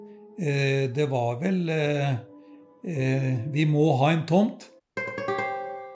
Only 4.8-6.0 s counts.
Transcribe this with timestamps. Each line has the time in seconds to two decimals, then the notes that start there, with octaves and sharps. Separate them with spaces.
4.97 C5
5.07 C5
5.18 C#5
5.28 G4
5.38 C5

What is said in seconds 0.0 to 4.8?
Eh, det var vel eh, eh, Vi må ha en tomt.